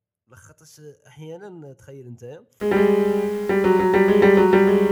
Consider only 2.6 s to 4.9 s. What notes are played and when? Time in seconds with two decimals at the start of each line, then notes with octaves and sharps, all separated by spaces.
2.61 G#3
2.71 G3
2.77 G#3
3.49 G3
3.64 F#3
3.79 F#3
3.94 G3
4.08 G#3
4.22 G3
4.37 F#3
4.53 G3
4.67 G#3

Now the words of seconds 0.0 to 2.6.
لخاطرش أحيانا تخيل أنت